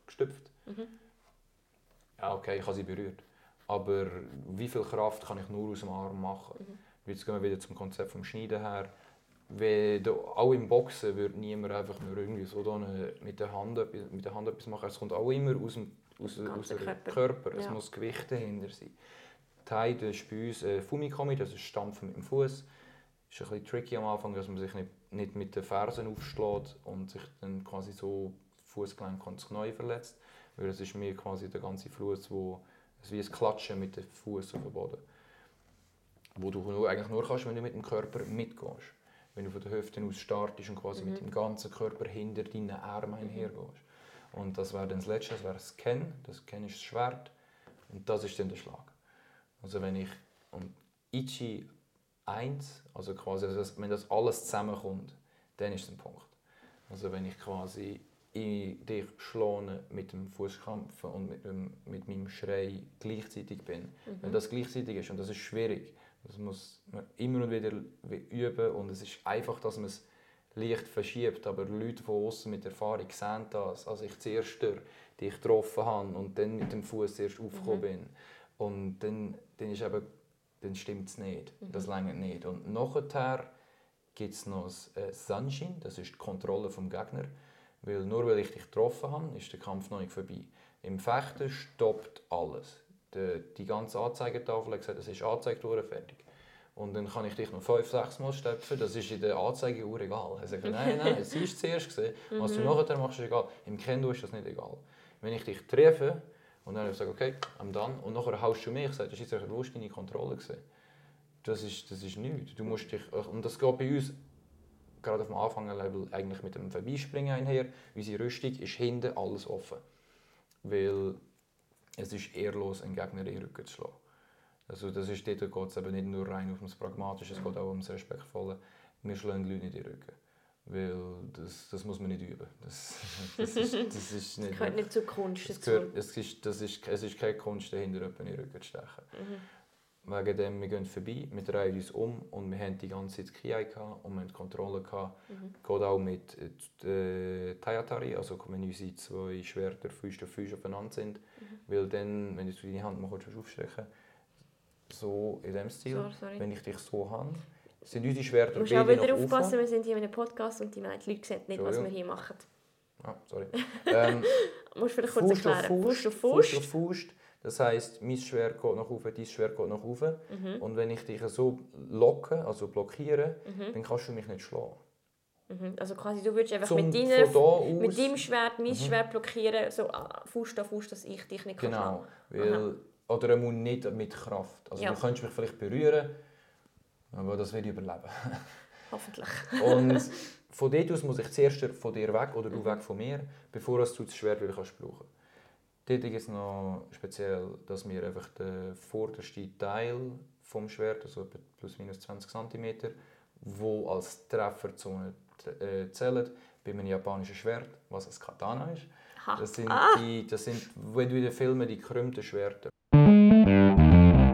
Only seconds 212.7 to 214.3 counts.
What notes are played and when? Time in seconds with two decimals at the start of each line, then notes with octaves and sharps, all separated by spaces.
212.94 D3
213.06 G#3
213.31 A3
213.46 G2
213.77 D#2
213.91 F2
214.13 C2